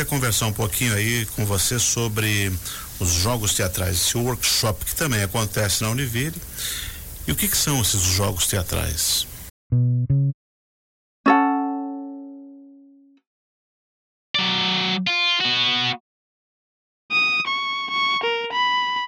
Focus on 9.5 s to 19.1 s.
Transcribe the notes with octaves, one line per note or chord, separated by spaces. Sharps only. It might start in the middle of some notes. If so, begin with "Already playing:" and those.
B2
C#3
C#4 A4 F#5
F#3 D5
F4
B3 F#4
D#6
C#6
C#6
A#4
B5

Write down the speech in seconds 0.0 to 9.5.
conversar um pouquinho aí com você sobre os jogos teatrais, esse workshop que também acontece na Univille. E o que, que são esses jogos teatrais?